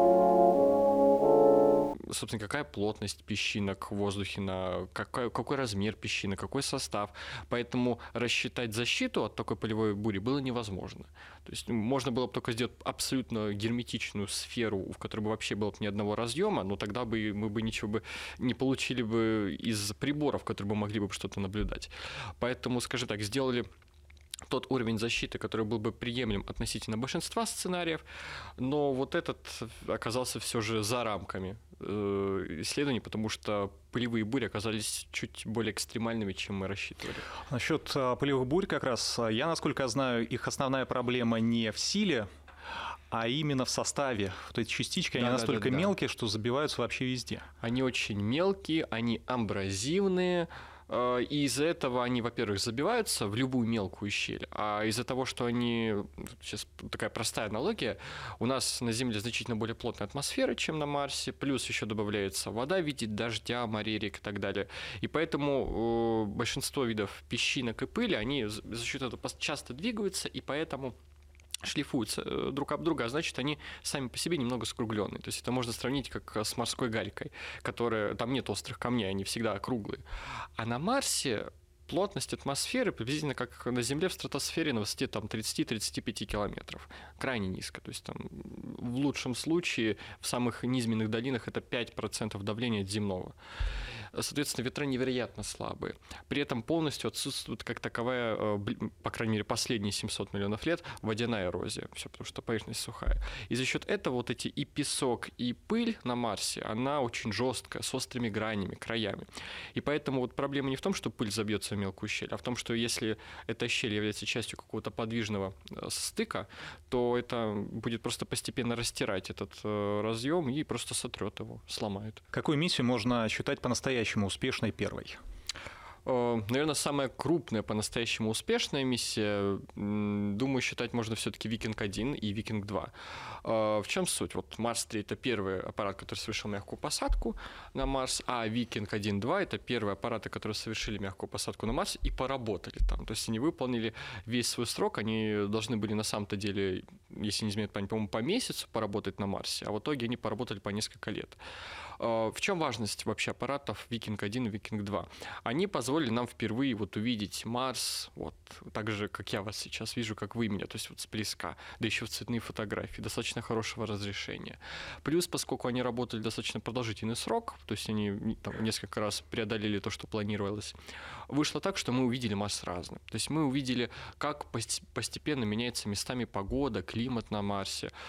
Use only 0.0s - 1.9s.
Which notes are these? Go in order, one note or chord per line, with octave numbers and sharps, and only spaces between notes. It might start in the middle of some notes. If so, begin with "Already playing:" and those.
Already playing: A2 F#3 C#4 F4
G#2 G#3 C#4
D3 G#3 C#4 F4 A4